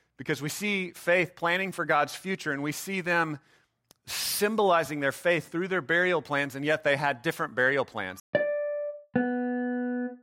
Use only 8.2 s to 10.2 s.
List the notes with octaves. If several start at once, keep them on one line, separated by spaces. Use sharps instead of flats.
D5
B3